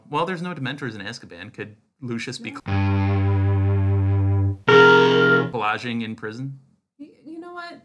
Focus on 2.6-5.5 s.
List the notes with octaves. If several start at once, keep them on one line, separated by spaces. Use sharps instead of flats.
G2
C3 F3 G#4 A#4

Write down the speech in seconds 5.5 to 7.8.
collaging in prison? You, know what?